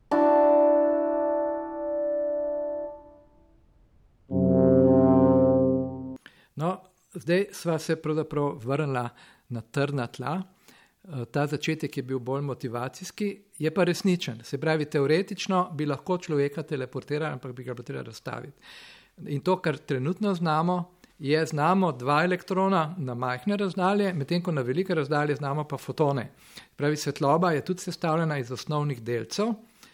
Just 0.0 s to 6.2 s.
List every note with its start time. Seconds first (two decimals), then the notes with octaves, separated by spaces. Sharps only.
0.11 D4 E4 F#4
4.32 F#2 C3